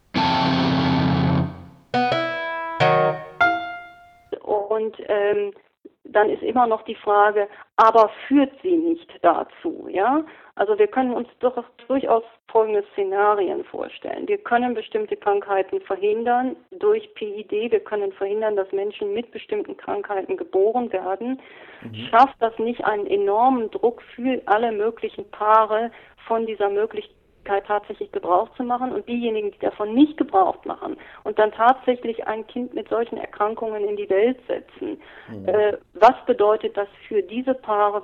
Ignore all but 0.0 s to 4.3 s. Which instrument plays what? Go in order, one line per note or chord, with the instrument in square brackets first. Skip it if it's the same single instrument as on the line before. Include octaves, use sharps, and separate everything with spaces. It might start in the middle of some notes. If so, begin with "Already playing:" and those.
[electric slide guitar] F2 C#3 A3 C4 G5 A5
[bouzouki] B3
E4
D#3 F#3
[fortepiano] F5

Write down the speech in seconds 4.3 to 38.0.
und ähm, dann ist immer noch die Frage, aber führt sie nicht dazu, ja? Also wir können uns doch durchaus folgende Szenarien vorstellen. Wir können bestimmte Krankheiten verhindern durch PID. Wir können verhindern, dass Menschen mit bestimmten Krankheiten geboren werden. Mhm. Schafft das nicht einen enormen Druck für alle möglichen Paare von dieser Möglichkeit, tatsächlich Gebrauch zu machen und diejenigen, die davon nicht Gebrauch machen und dann tatsächlich ein Kind mit solchen Erkrankungen in die Welt setzen. Mhm. Äh, was bedeutet das für diese Paare?